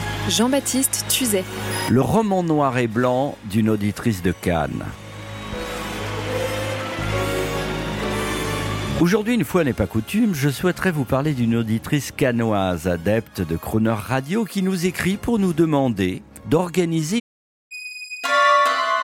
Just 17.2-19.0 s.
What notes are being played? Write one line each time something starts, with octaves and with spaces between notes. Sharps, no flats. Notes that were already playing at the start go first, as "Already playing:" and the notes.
D#7
D5 F5 C#6 A6 B6
E5 C6 D#6 F#6